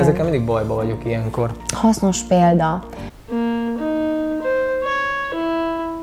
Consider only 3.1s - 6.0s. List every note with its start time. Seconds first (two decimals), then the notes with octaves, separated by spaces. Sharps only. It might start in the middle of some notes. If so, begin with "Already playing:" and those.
3.30 A#3
3.78 D#4
4.42 C5
4.83 C#5
5.34 E4